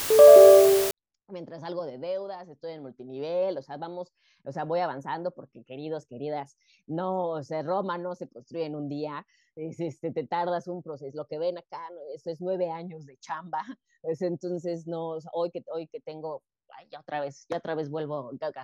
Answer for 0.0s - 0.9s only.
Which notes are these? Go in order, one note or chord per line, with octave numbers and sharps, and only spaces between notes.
A4
D5
E5
G4